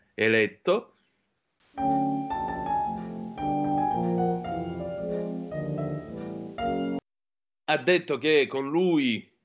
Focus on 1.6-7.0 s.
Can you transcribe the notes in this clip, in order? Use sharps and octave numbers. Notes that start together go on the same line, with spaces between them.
D3 F#3 A3 C#4 G5
C#3 F3 A#3 D4 A5
A5
G#5
E2 C3 F3 A3
D3 G3 B3 D4 G5
G5
G#5
A#2 F3 A#3 G5
F#5
F2 C3 E3 F5
D5
F3 G#3 C4 D5
D#2 D3 F3 D#5
E5
A2 E3 G3 B3
C#3 F#3 A#3 F5